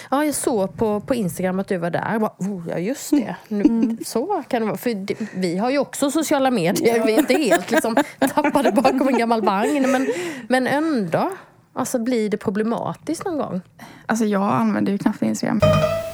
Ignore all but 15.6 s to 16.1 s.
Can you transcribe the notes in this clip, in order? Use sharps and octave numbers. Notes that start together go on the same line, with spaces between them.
G1 G2 D#3 G#3 D#5
D#5
E5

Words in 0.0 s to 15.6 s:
Ja, jag såg på, på Instagram att du var där. Jag Bara, oh, ja, just det. Nu, Mm. Så kan det vara. För det, vi har ju också sociala medier. Vi är inte helt liksom, tappade bakom en gammal vagn. Men, men ändå. Alltså, blir det problematiskt någon gång? Alltså jag använder ju knappt Instagram.